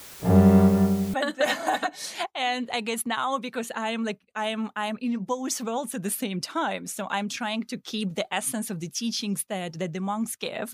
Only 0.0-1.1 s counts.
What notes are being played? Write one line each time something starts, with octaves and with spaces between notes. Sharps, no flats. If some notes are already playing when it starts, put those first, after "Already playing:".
F#2 G3